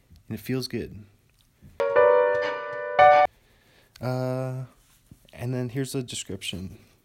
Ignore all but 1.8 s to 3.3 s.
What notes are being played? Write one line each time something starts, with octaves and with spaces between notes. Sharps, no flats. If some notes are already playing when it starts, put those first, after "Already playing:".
Already playing: A#4 C#5
B4 D5
D5 F#5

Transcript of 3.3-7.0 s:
Uh, and then here's the description